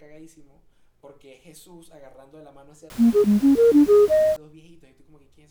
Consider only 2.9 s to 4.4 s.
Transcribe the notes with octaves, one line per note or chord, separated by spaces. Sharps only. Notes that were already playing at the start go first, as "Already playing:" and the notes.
A#3
G#4
G#3
C#4
A#4
D4
G#4
D#5